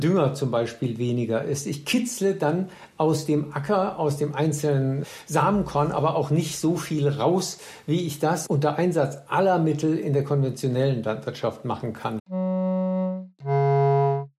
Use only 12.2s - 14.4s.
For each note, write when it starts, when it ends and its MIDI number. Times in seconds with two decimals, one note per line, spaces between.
12.29 13.25 54
13.43 14.20 49